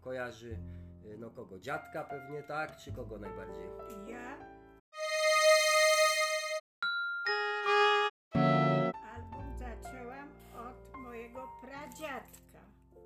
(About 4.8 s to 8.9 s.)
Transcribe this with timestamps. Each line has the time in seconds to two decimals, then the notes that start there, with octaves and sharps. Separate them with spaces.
4.92 D#5 C7
6.83 F6
7.27 G#4 A#6
7.66 G#4 D6
8.35 D3 F3 F#3 A#3 C#4 E5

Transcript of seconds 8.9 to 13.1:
album zaczęłam od mojego pradziadka.